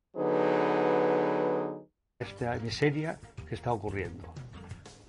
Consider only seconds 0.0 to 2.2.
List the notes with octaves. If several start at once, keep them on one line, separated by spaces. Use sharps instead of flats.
D3 F#3 B3 D#4 G#4 B4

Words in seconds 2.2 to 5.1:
esta miseria que está ocurriendo?